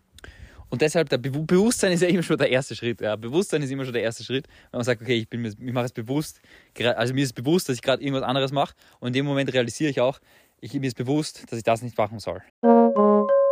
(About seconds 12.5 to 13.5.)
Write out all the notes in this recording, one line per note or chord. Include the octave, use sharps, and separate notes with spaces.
A#3 C#5
G#3 C6
C#5